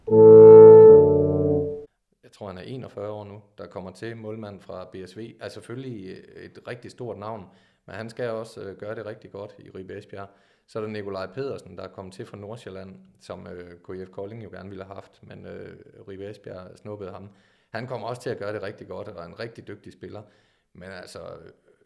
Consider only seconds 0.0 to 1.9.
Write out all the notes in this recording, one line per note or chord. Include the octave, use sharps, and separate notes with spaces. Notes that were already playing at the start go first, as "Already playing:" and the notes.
A2 E3 A4
F#2 D3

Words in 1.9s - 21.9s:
jeg tror han er 41 år nu, der kommer til målmand fra BSV, er altså, selvfølgelig et rigtig stort navn, men han skal også øh, gøre det rigtig godt i Ribe Esbjerg. Så er der Nikolaj Pedersen, der er kommet til fra Nordsjælland, som øh, KF Kolding jo gerne ville have haft, men øh, Ribe Esbjerg snuppede ham. Han kommer også til at gøre det rigtig godt, og er en rigtig dygtig spiller. Men altså,